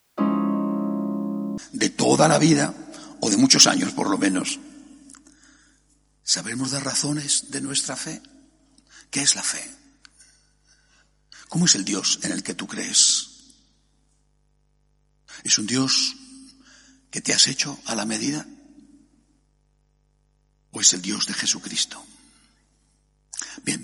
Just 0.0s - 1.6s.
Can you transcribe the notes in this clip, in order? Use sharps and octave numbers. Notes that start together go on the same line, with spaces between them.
F3 G#3 C#4 D#4 E4